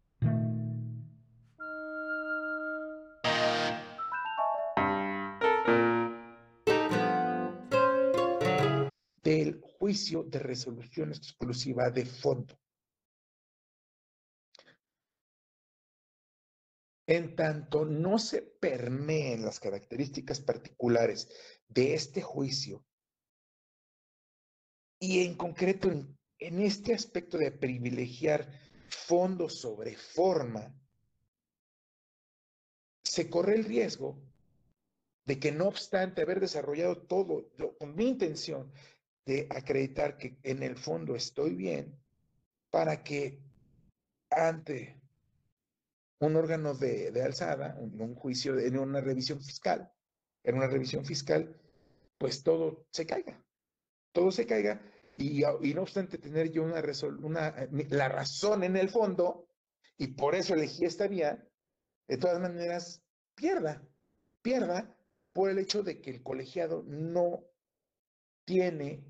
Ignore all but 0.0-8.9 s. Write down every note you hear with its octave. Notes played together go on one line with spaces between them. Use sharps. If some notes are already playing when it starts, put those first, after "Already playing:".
A#2 D#3 A3
D#4 F6
A#2 D#3 A#3 D#5 G5
E6
B5 F#6 G6 E7
A5 F7
D#5 E5 G#5 A5 C#6
D5 E5
G2
A4 A#4
A#2 A#4
D#4 G4 A4
G2 F3 B3
C#4 C5
F4 C#5
D3 F#3
C#3 E4 G#4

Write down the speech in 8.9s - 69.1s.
del juicio de resolución exclusiva de fondo. En tanto no se permeen las características particulares de este juicio, y en concreto en, en este aspecto de privilegiar fondo sobre forma, se corre el riesgo de que no obstante haber desarrollado todo con mi intención de acreditar que en el fondo estoy bien, para que ante un órgano de, alzada, un, juicio, en una revisión fiscal, en una revisión fiscal, pues todo se caiga, todo se caiga y, no obstante tener yo una, una, la razón en el fondo, y por eso elegí esta vía, de todas maneras pierda, pierda por el hecho de que el colegiado no tiene